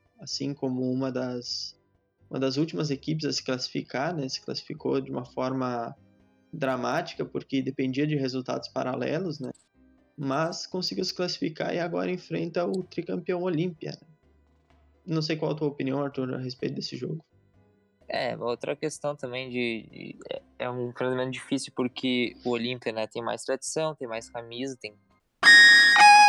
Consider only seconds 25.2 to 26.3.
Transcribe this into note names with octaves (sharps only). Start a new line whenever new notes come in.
G#6 A#6
G#5